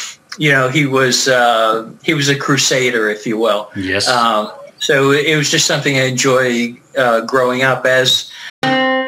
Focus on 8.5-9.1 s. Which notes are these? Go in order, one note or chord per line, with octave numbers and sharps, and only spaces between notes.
C4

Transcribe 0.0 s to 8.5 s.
you know, he was uh, he was a crusader, if you will. Yes. Um, so it was just something I enjoyed uh, growing up as